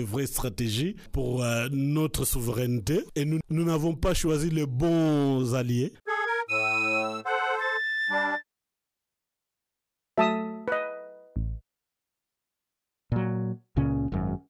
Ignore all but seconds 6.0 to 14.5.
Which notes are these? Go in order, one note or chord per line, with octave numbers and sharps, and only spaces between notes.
G#4 A4 G#6
A#4
A2 E6 D#7
A4 C5 F#5
A6
G3 D4
F#3 A3 E5 A5 D#6
B4 D#5
A1
A#2 F#3
C#2 A#2 C#3 C#4
G#1 F#2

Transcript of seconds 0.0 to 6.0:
vraie stratégie pour euh, notre souveraineté et nous nous n'avons pas choisi les bons alliés